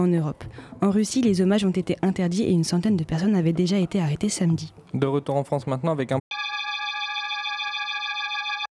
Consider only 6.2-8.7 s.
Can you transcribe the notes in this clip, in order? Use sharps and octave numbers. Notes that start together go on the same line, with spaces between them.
G#5 D6